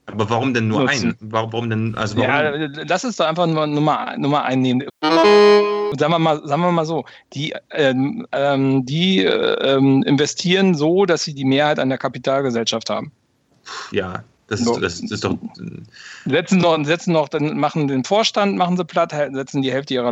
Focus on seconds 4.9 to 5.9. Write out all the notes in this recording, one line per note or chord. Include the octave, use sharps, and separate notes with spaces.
D#3
E3
E4
G#3